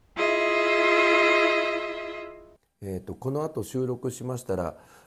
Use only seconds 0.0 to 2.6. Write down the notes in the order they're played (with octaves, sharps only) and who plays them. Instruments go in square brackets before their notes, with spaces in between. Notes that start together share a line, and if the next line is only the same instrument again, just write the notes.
[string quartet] E4 F4 G#4 D#5 E5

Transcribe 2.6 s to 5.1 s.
えー、とこのあと収録しましたら